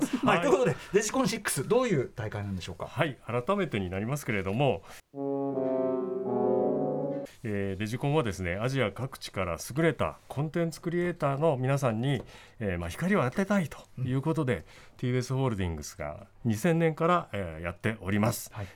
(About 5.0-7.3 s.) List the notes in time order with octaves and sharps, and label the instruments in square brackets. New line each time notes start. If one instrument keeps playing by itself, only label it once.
[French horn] C#3
[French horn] C3 [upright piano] F#3 F#4
[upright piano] F#3 F#4
G3 G4
[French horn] B2 [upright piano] G#3 G#4
[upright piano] C4 C5
[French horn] D3 [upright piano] C#4 C#5
[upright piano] B4
C4 C5
C#4 C#5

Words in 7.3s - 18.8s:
えーデジコンはですね、アジア各地から優れたコンテンツクリエイターの皆さんに、えーまあ、光を当てたいということで、TBS ホールディングスが2000年から、えーやっております、はい。